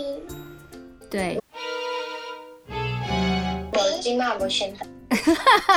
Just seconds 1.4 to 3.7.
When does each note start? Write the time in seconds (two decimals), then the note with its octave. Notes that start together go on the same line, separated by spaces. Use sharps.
1.53 D#4 A#4 B4 F6
2.67 B1 G#4 A4
3.02 D#2 C3 F#3 G3 F#5 G#5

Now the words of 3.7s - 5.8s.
我金妈我先打。